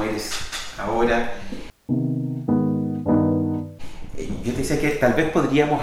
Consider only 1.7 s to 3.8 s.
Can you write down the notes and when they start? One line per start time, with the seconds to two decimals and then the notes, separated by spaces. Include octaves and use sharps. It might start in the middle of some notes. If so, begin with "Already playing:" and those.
1.89 C3 D#3 B3
2.48 G#2 D#3 G#3 B3
3.06 G2 D#3 B3 D#4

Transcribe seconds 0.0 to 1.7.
eres ahora,